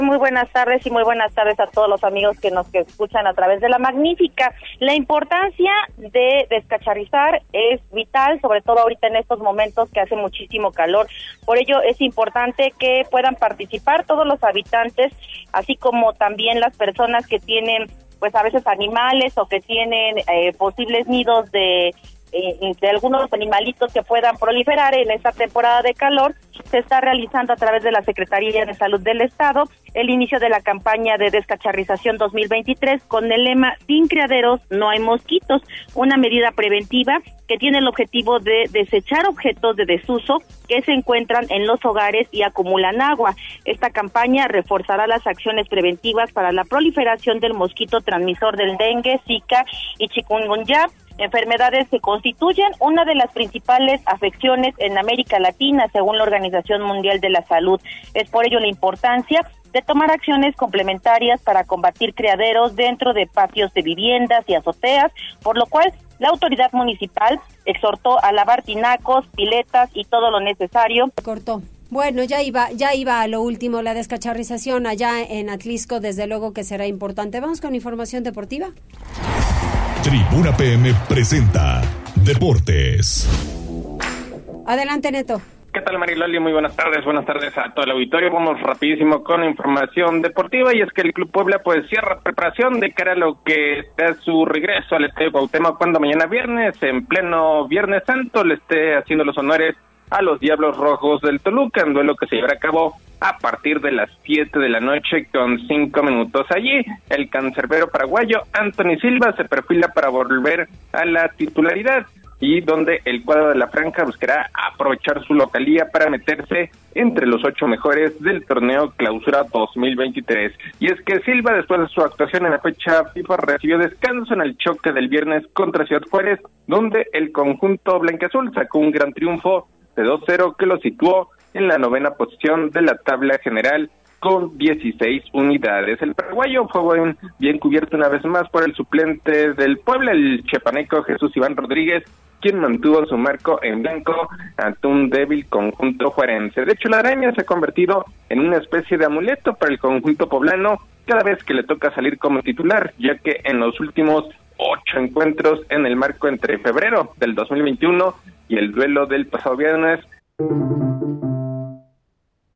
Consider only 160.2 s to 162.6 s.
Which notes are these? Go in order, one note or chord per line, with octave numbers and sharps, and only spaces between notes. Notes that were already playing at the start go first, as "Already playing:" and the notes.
D#3
D3
C3
D3
C3
D3
C3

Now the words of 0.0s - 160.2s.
Muy buenas tardes y muy buenas tardes a todos los amigos que nos escuchan a través de la magnífica. La importancia de descacharrizar es vital, sobre todo ahorita en estos momentos que hace muchísimo calor. Por ello es importante que puedan participar todos los habitantes, así como también las personas que tienen pues a veces animales o que tienen eh, posibles nidos de de algunos animalitos que puedan proliferar en esta temporada de calor, se está realizando a través de la Secretaría de Salud del Estado el inicio de la campaña de descacharrización 2023 con el lema Sin criaderos no hay mosquitos, una medida preventiva que tiene el objetivo de desechar objetos de desuso que se encuentran en los hogares y acumulan agua. Esta campaña reforzará las acciones preventivas para la proliferación del mosquito transmisor del dengue, zika y chikungunya enfermedades que constituyen una de las principales afecciones en América Latina, según la Organización Mundial de la Salud. Es por ello la importancia de tomar acciones complementarias para combatir criaderos dentro de patios de viviendas y azoteas, por lo cual la autoridad municipal exhortó a lavar tinacos, piletas y todo lo necesario. Cortó. Bueno, ya iba, ya iba a lo último, la descacharrización allá en Atlisco, desde luego que será importante. Vamos con información deportiva. Tribuna PM presenta Deportes. Adelante, Neto. ¿Qué tal Mariloli? Muy buenas tardes, buenas tardes a todo el auditorio. Vamos rapidísimo con información deportiva y es que el Club Puebla pues cierra preparación de cara a lo que está su regreso al Estadio Cuauhtémoc cuando mañana viernes, en pleno Viernes Santo, le esté haciendo los honores a los Diablos Rojos del Toluca, en duelo que se llevará a cabo a partir de las 7 de la noche con 5 minutos. Allí, el cancerbero paraguayo Anthony Silva se perfila para volver a la titularidad y donde el cuadro de la franja buscará aprovechar su localía para meterse entre los ocho mejores del torneo Clausura 2023. Y es que Silva, después de su actuación en la fecha FIFA, recibió descanso en el choque del viernes contra Ciudad Juárez, donde el conjunto blanqueazul sacó un gran triunfo de 2-0 que lo situó en la novena posición de la tabla general con 16 unidades. El paraguayo fue bien cubierto una vez más por el suplente del pueblo, el chepaneco Jesús Iván Rodríguez, quien mantuvo su marco en blanco ante un débil conjunto juarense. De hecho, la araña se ha convertido en una especie de amuleto para el conjunto poblano cada vez que le toca salir como titular, ya que en los últimos ocho encuentros en el marco entre febrero del 2021 y el duelo del pasado viernes,